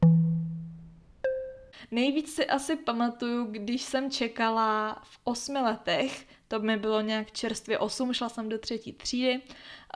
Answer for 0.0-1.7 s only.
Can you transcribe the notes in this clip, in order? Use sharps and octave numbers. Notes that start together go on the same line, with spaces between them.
E3
C5